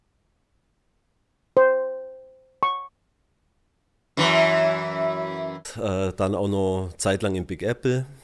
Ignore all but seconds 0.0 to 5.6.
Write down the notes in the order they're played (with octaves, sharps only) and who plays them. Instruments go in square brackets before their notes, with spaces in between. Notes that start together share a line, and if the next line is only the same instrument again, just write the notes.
[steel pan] C5
C#6
[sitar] F#2 E3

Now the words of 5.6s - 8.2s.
äh, dann auch noch zeitlang im Big Apple